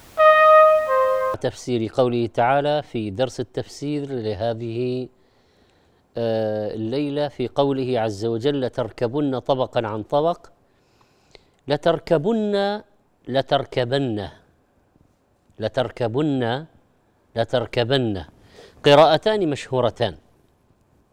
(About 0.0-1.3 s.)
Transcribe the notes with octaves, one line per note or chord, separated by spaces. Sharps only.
D#5
C5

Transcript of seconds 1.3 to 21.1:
تفسير قوله تعالى في درس التفسير لهذه آه، الليلة في قوله عز وجل لتركبن طبقا عن طبق لتركبن لتركبن لتركبن لتركبن. قراءتان مشهورتان.